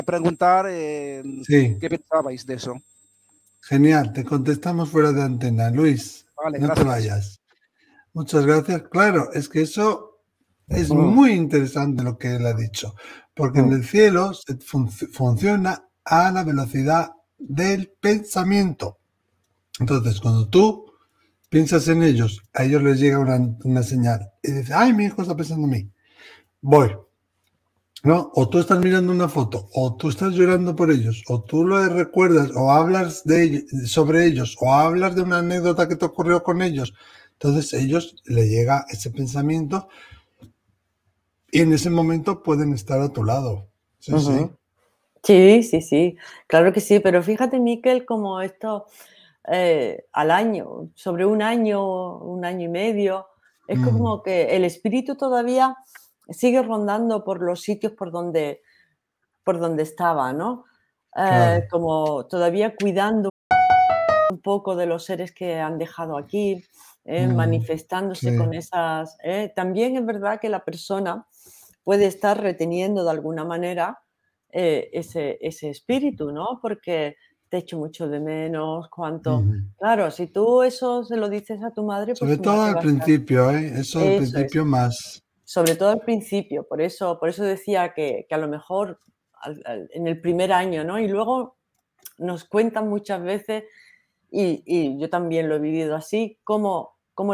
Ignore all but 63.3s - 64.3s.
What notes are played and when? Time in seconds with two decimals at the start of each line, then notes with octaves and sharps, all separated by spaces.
63.51 F#5
63.70 F#5
63.90 E5
64.09 D#5